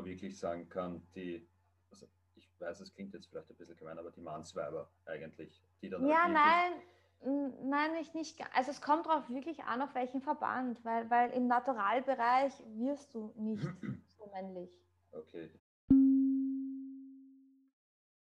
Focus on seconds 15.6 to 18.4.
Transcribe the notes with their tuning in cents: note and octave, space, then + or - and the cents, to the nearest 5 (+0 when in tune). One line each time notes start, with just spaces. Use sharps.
C4 +45